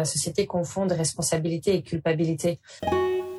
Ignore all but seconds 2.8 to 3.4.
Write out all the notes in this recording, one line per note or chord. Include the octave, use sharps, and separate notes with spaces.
F#4 D#5 G#5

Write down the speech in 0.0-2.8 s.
société confondent responsabilité et culpabilité.